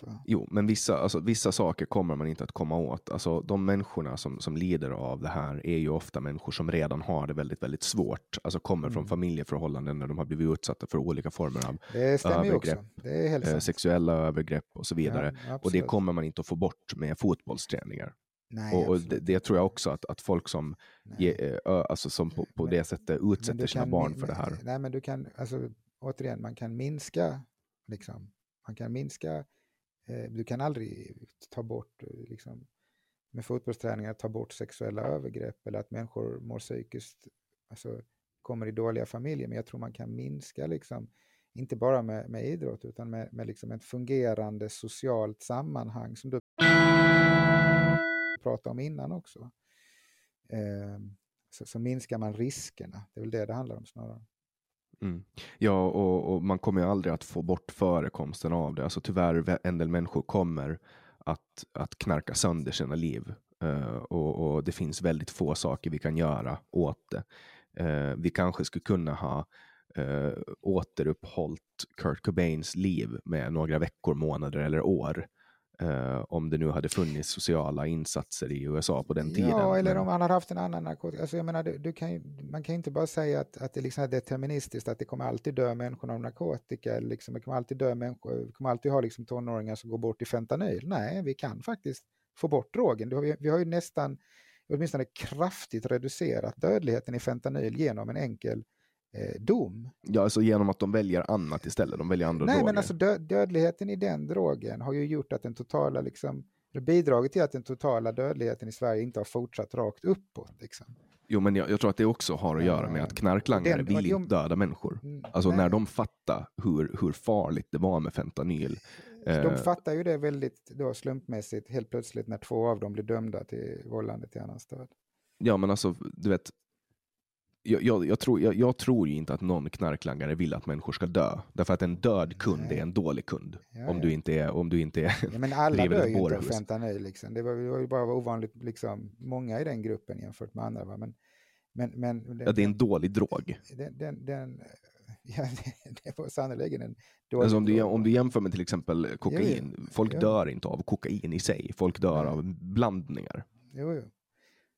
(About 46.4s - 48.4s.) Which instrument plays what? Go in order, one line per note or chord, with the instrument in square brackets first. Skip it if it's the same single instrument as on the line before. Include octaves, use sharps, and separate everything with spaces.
[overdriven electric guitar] D2 E3 [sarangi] E4 [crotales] F#6 B6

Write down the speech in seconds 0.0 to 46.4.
Va? Jo, men vissa, alltså, vissa saker kommer man inte att komma åt. Alltså, de människorna som, som lider av det här är ju ofta människor som redan har det väldigt, väldigt svårt. Alltså kommer mm. från familjeförhållanden när de har blivit utsatta för olika former av övergrepp, eh, sexuella övergrepp och så vidare. Ja, och det kommer man inte att få bort med fotbollsträningar. Nej, och, och det, det, tror jag också att, att folk som, ge, ö, alltså som på, på men, det sättet utsätter sina barn för det här. Nej, men du kan, alltså, återigen, man kan minska Liksom. Man kan minska, eh, du kan aldrig ta bort, eh, liksom, med fotbollsträningar, ta bort sexuella övergrepp eller att människor mår psykiskt, alltså kommer i dåliga familjer, men jag tror man kan minska, liksom, inte bara med, med idrott, utan med, med liksom ett fungerande socialt sammanhang som du